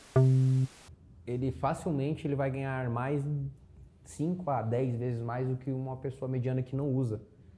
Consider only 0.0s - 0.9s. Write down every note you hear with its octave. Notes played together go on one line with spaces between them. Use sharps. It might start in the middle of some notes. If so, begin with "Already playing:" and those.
C3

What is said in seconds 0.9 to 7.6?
ele facilmente ele vai ganhar mais 5 a 10 vezes mais do que uma pessoa mediana que não usa